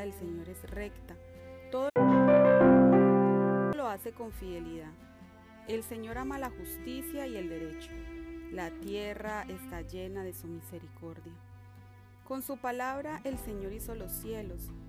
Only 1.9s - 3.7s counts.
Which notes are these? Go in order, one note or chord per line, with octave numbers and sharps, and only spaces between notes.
C3 G3 C4 B4
C5
D5
C5
C3 G3 C4 F4
G4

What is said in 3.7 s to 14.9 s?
lo hace con fidelidad. El Señor ama la justicia y el derecho. La tierra está llena de su misericordia. Con su palabra el Señor hizo los cielos.